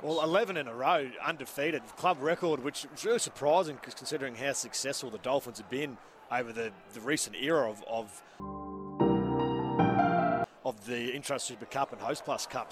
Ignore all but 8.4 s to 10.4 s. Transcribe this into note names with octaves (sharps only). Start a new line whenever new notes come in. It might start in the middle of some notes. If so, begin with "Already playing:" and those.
Already playing: D2 D3 G3 C6
D2 C3 E3 G3 A#3 A#5
A#5
A5
A#1 A#2 G3 G5
F5
E5